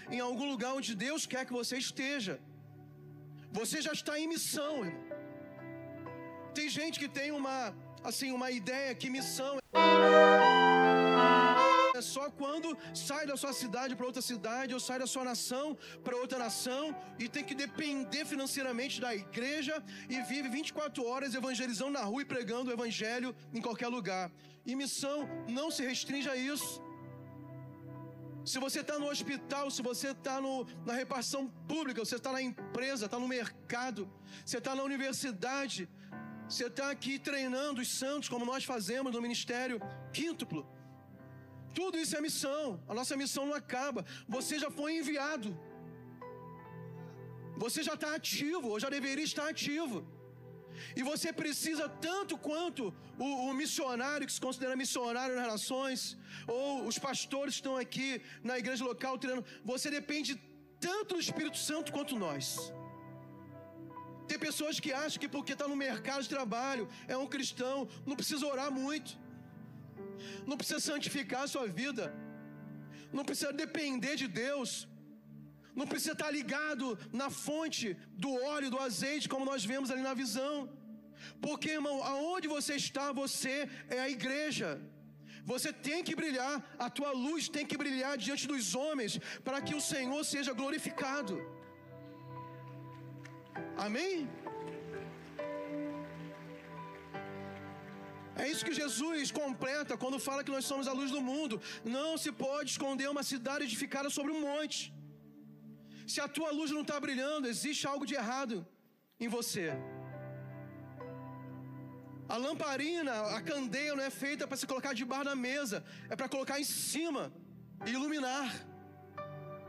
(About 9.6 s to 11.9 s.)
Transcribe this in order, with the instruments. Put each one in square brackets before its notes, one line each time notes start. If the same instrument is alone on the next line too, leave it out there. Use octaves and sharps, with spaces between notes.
[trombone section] G3 D#4 B4 [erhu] E4
[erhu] D#5 [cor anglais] G5
[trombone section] F3 C4 A4 [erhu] B5
[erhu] E5
[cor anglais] B3
[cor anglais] E4 [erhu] C5